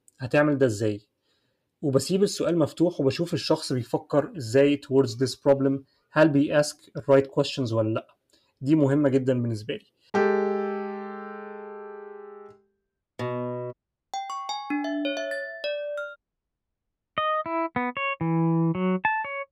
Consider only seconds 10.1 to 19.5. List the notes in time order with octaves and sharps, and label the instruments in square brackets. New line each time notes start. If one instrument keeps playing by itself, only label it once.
[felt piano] G#3 G4 A4
[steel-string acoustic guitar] B2
[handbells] G5
C#6
G#5
D4
E5
C#5
E5
A6
D5
F6
[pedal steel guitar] D#5
E4
B3
C#5
E3
F#3
A5
C#5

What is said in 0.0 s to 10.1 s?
هتعمل ده إزاي؟ وبسيب السؤال مفتوح وبشوف الشخص بيفكر إزاي towards this problem هل بي ask the right questions ولا لأ؟ دي مهمة جدا بالنسبة لي.